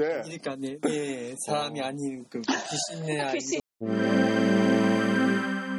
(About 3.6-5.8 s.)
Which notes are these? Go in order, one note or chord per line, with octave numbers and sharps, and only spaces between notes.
A2 G3 C4 G6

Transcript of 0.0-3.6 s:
그러니까 네, 네 사람이 어. 아닌 그 귀신이나 귀신.